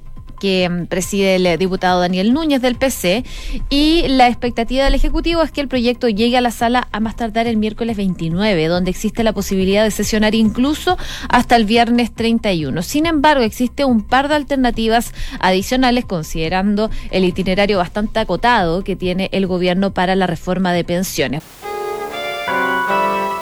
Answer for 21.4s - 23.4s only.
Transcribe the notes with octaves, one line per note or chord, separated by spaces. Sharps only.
D2 G#4
D5 F5
C3 F#3 C4 B4 C#5
D3 F3 G3 E5 B5